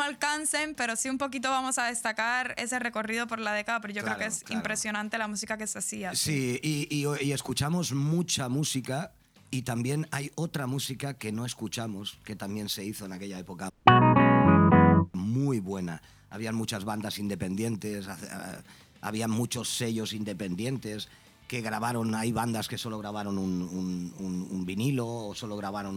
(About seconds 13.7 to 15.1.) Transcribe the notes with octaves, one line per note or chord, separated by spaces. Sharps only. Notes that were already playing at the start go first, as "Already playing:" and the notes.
B1 B2 G#3 F#4
D#4
B1 B2 G#3 C#4
F#2 E3 G#3
F#2 E3 G#3 B3